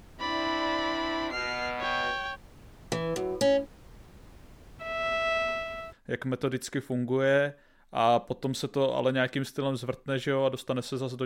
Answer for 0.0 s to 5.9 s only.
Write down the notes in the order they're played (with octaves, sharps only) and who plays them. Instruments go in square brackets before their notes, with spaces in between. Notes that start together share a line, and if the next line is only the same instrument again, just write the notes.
[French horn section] C4 D4 E4 [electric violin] D5 B5
[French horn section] B2 [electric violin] F6 C7
[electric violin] C#5 G5
[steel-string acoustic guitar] E3
F#2
C#4
[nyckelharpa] E5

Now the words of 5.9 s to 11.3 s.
jak metodicky funguje a potom se to ale nějakým stylem zvrtne, že jo, a dostane se zase do